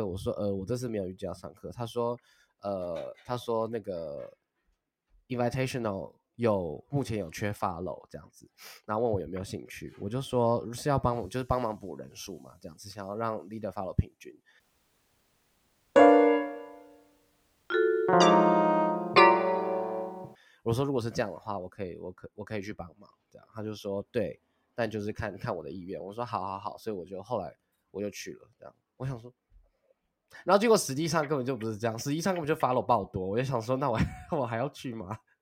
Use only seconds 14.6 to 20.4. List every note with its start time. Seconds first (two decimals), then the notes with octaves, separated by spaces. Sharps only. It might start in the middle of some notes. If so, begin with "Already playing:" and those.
15.96 D4 A#4 B4 C#5 F5
17.70 F4 F#4 A4
18.08 F3 F#3
18.20 G#3 D#4 E4 G#4 A#5 D6
19.16 A2 F#3 F4 G4 D5 A#5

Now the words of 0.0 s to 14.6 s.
我说呃我这次没有预计要上课。他说呃他说那个 invitational。有目前有缺 follow 这样子，然后问我有没有兴趣，我就说是要帮，就是帮忙补人数嘛，这样子想要让 leader follow 平均。